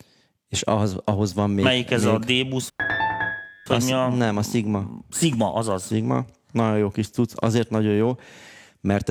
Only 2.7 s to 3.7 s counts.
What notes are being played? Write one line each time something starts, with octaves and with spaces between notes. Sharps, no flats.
G#6
A6
A5
A6
G#6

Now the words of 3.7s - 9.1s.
vagy mi a... Nem, a Sigma. Sigma, azaz. Sigma. Nagyon jó kis tudsz, azért nagyon jó, mert